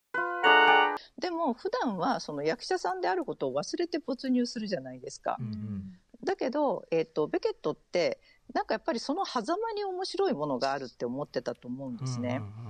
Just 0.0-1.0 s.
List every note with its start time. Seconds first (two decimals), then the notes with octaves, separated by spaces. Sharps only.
0.14 F4 B4
0.44 G#3 D4 A4 C#5 F#5 A#5
0.67 G#4 D5 G5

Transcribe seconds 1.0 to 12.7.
でも、普段はその役者さんであることを忘れて没入するじゃないですか。うんうん。だけど、えっ、と、ベケットって、なんかやっぱりその狭間に面白いものがあるって思ってたと思うんですね。